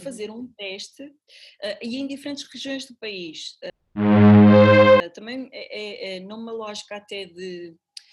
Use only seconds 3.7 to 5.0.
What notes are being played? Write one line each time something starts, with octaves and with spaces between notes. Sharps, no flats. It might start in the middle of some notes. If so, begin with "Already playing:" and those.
G#2
C5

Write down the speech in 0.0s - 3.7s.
fazer um teste uh, e em diferentes regiões do país.